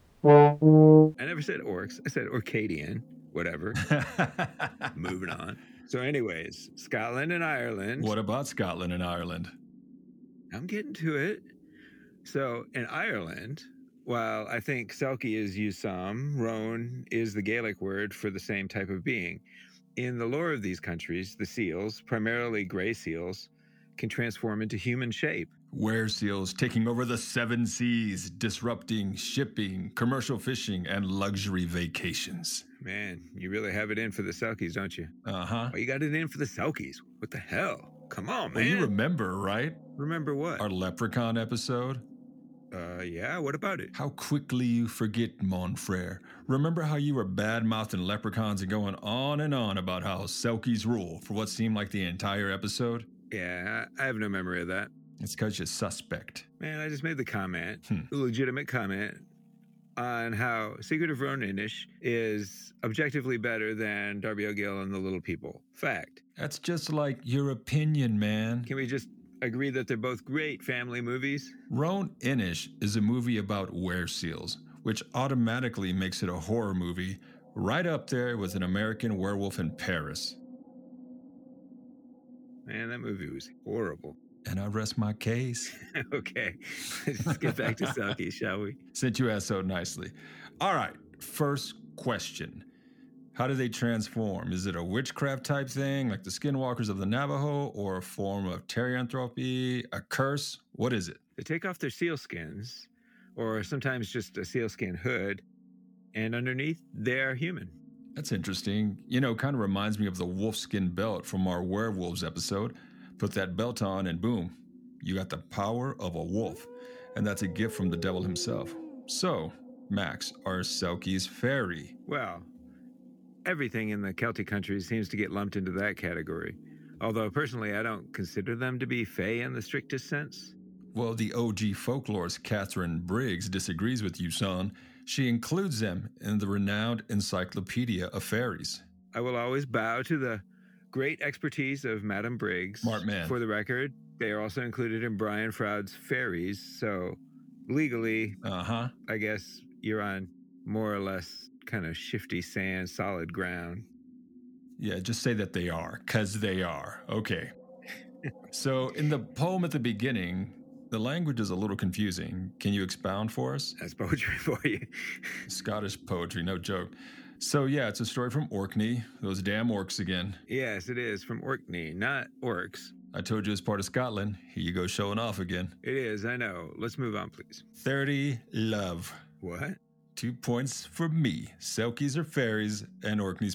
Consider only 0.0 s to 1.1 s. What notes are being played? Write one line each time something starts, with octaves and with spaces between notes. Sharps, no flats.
D3
D#3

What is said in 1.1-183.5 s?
I never said orcs. I said Orcadian, whatever. Moving on. So, anyways, Scotland and Ireland. what about Scotland and Ireland? I'm getting to it. So, in Ireland, while I think Selkie is used some, Roan is the Gaelic word for the same type of being. In the lore of these countries, the seals, primarily gray seals, can transform into human shape. Were seals taking over the seven seas, disrupting shipping, commercial fishing, and luxury vacations. Man, you really have it in for the Selkies, don't you? Uh huh. Oh, you got it in for the Selkies. What the hell? Come on, Well, man. you remember, right? Remember what? Our leprechaun episode? Uh, yeah, what about it? How quickly you forget, mon frere. Remember how you were bad mouthing leprechauns and going on and on about how Selkies rule for what seemed like the entire episode? Yeah, I have no memory of that. It's because you're suspect. Man, I just made the comment, Hmm. a legitimate comment, on how Secret of Roan Inish is objectively better than Darby O'Gill and the Little People. Fact. That's just like your opinion, man. Can we just agree that they're both great family movies? Roan Inish is a movie about wereseals, which automatically makes it a horror movie, right up there with an American werewolf in Paris. Man, that movie was horrible. And I rest my case. okay, let's get back to Selkie, shall we? Since you asked so nicely. All right, first question. How do they transform? Is it a witchcraft type thing, like the skinwalkers of the Navajo, or a form of therianthropy, a curse? What is it? They take off their seal skins, or sometimes just a sealskin hood, and underneath they are human. That's interesting. You know, kind of reminds me of the wolfskin belt from our werewolves episode. Put that belt on, and boom, you got the power of a wolf. And that's a gift from the devil himself. So, Max, are Selkies fairy? Well, everything in the Celtic countries seems to get lumped into that category. Although personally, I don't consider them to be Fey in the strictest sense. Well, the OG folklorist Katharine Briggs disagrees with you, son. She includes them in the renowned Encyclopedia of Fairies. I will always bow to the great expertise of Madame Briggs. Smart man. For the record, they are also included in Brian Froud's Fairies, so legally, Uh huh. I guess you're on more or less kind of shifty sand, solid ground. Yeah, just say that they are, because they are. Okay. so, in the poem at the beginning, the language is a little confusing. Can you expound for us? That's poetry for you. Scottish poetry, no joke. So, yeah, it's a story from Orkney, those damn orcs again. yes, it is from Orkney, not Orcs. I told you it's part of Scotland. Here you go showing off again. It is, I know. Let's move on, please. 30 love. What? Two points for me. Selkies are fairies, and Orkney's